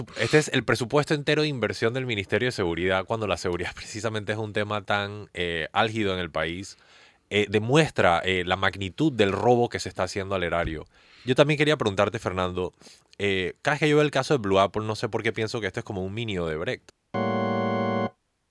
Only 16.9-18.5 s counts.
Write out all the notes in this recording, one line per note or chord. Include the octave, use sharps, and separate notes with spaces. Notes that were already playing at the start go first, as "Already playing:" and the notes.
A2 G3 A#3 C#5 F#5 C6